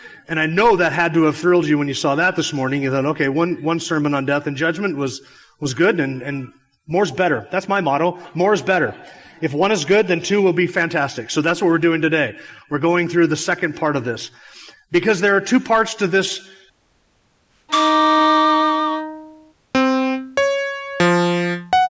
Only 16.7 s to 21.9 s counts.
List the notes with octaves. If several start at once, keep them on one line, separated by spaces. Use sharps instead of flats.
D#4 D6
C4
C#5
F3
F#5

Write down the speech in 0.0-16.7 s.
And I know that had to have thrilled you when you saw that this morning. You thought, okay, one, one sermon on death and judgment was, was good, and, and more's better. That's my motto. More is better. If one is good, then two will be fantastic. So that's what we're doing today. We're going through the second part of this. Because there are two parts to this,